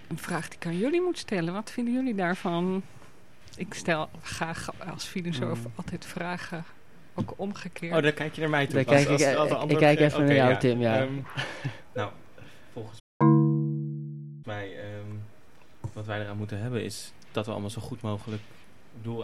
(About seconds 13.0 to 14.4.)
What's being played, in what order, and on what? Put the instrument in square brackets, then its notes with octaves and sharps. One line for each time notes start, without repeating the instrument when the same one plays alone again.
[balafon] D3 A3 E4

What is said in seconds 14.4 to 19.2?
mij, um, wat wij eraan moeten hebben is dat we allemaal zo goed mogelijk ik bedoel,